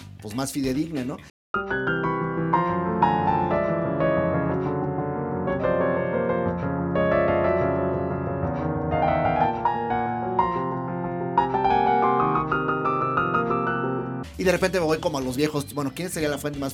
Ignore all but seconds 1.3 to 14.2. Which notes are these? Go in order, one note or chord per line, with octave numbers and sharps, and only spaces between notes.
G3 D#6 F6
C3 F#6 G#6
E3 F6 G6
E3 B5 C#6
E3
E3
F3 A#5 C6
F#2
A3
D3 G#5 A#5
F#2
G5 A5
F3
G#3 D5 E5
E3
C#3
E3 C#5 D#5
F2
C#3
F#3
D3
D3
D3
A#3
F#2
C3 C#5
D#5
F3 C5 D5
C3 C#5
C3 C#5
A#3 C5
F3 C5
F2
C#3
F3
G#3 C#5 D#5
F3 D5 E5
F2 D#5 F5
F#3 D5 E5
C#3
F#3
C#3
C#3
C#3
E2
D#3
E2
E2 D#5 F5
G5
D#3 E5 F#5
E2 F5 G5
G#5
A#2 G5 A5
A#3
G#5 A#5
A#3
A#2 F#5 G#5
A#2
F#3
F3 A#5 C6
C3
C3
F3
F3
C3
C3 G#5 A#5
G3 G5 A5
G5
A#3 F#5 G#5
A#3 F#5 G#5
C3 C6 D6
D#3 C#6 D#6
C3 C#6 D#6
C3 D#6 F6
C3 D#6 F6
C3 D6 E6
C3 D6 E6
F3 D#6 F6
A#3 D#6 F6
C3 D6 E6
C3 E6 F#6
C3
C3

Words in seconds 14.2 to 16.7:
Y de repente me voy como a los viejos, bueno, ¿quién sería la fuente más